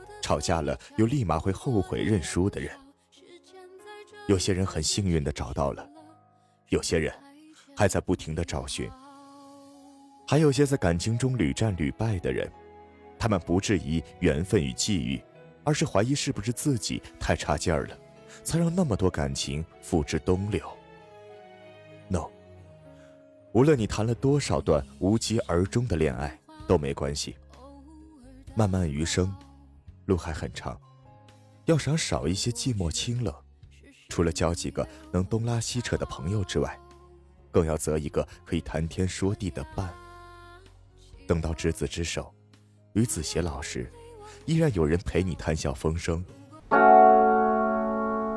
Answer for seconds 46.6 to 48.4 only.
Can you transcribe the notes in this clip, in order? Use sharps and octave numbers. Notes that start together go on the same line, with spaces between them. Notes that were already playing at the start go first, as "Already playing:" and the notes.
A3 C#4 F#4